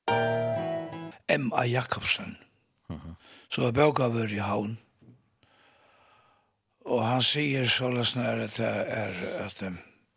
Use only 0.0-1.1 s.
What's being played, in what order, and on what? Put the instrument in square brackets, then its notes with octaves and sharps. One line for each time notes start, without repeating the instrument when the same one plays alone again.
[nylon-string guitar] D#2 A#2 D5 [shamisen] A#4 [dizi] E5 [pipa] G5
[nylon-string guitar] E3 F#4 B4
E3